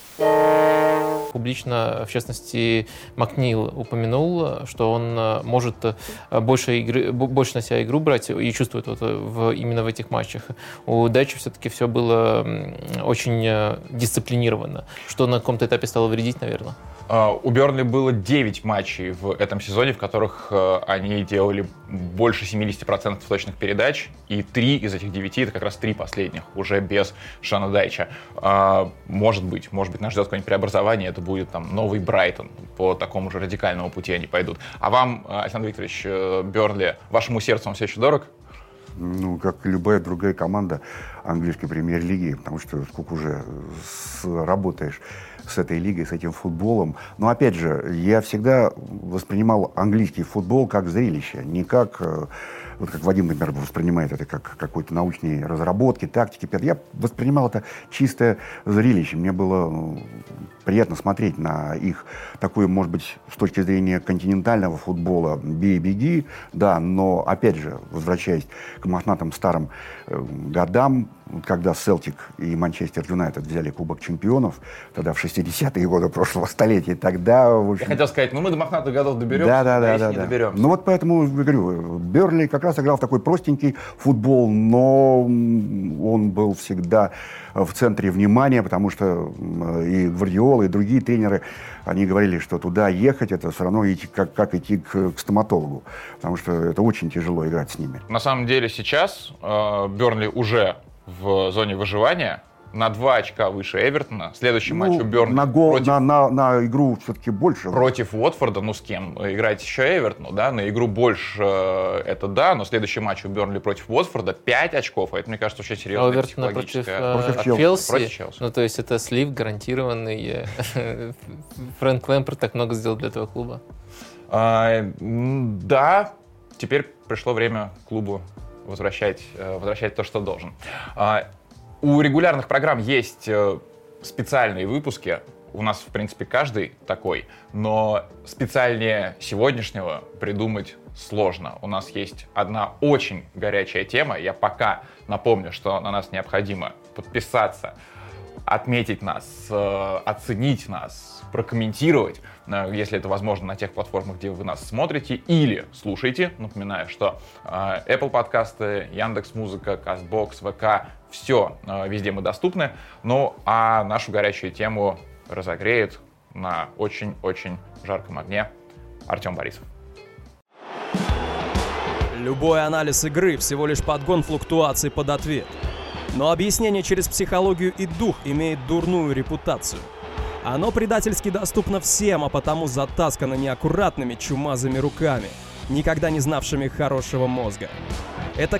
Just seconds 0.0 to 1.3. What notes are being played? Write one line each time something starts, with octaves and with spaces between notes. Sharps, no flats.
D#3 A4 D5 D#5 A5